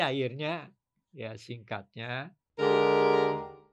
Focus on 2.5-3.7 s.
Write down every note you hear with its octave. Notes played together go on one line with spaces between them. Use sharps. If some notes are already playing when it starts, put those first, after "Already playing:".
D#2 D3 G#3 G4 A#4